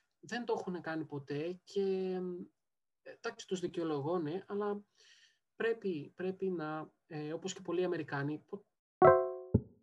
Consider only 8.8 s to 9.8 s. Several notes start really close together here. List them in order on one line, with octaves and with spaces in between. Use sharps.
F#4 E5 C5